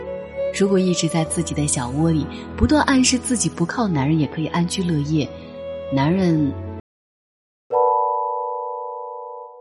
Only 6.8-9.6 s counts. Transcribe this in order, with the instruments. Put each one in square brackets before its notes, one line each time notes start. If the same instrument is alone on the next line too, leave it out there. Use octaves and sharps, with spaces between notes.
[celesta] A#4 B4 D5 F#5 A5 B5